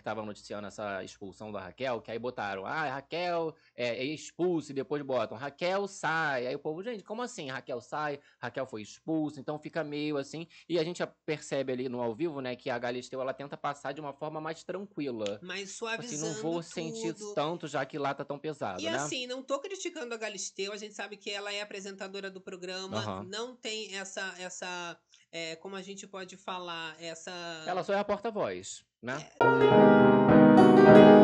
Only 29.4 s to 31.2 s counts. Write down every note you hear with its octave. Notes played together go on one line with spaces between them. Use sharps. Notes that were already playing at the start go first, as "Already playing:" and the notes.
C3 A#4
G#4
D#3 G#3 B3 D#4
G4
C3
D#3 G#3 B3 D#4
C3 F#4
G4
D#3 G#3 B3 D#4
G#4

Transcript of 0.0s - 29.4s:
Que tava noticiando essa expulsão da Raquel, que aí botaram, ah, Raquel é, é expulsa, e depois botam, Raquel sai. Aí o povo, gente, como assim? Raquel sai, Raquel foi expulsa, então fica meio assim. E a gente percebe ali no ao vivo, né, que a Galisteu ela tenta passar de uma forma mais tranquila. Assim, suavizando não vou sentir tudo. tanto, já que lá tá tão pesado, E né? assim, não tô criticando a Galisteu, a gente sabe que ela é apresentadora do programa, Aham. não tem essa, essa é, como a gente pode falar, essa... Ela só é a porta-voz, né?